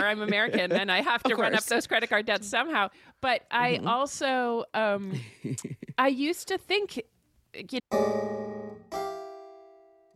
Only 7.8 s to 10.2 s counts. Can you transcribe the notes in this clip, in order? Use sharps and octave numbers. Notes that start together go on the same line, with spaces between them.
D#2 A2 G#3 D5
E4 G4 F5